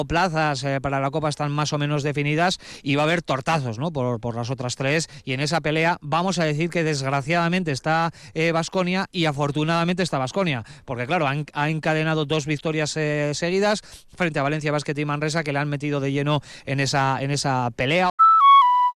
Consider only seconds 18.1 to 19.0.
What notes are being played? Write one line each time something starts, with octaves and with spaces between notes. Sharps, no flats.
E6
C#6
B5